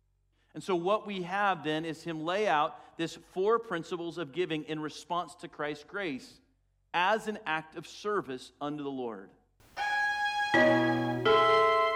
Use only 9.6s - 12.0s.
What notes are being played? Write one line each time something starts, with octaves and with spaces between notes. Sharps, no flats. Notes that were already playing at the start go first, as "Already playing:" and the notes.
G#5
B2 E4 C#5 D#5
G#4 A4 E5 C6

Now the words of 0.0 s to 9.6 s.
And so, what we have then is him lay out this four principles of giving in response to Christ's grace as an act of service unto the Lord.